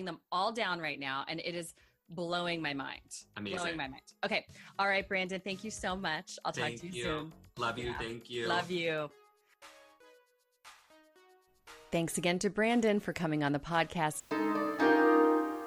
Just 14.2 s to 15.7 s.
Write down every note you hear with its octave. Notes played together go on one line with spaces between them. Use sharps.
G#3 D#4 A4
D5
C#4 D#4 F4 G4 A#4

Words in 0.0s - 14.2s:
them all down right now, and it is blowing my mind. Amazing. Blowing my mind. Okay. All right, Brandon. Thank you so much. I'll Thank talk to you, you. soon. Love you. Yeah. Thank you. Love you. Thanks again to Brandon for coming on the podcast